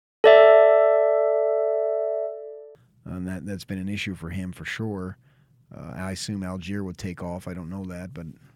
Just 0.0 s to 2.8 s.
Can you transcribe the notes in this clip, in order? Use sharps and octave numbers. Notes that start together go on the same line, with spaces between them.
A4 D5 E5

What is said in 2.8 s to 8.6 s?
and that that's been an issue for him for sure. Uh, I assume Allgeier would take off. I don't know that, but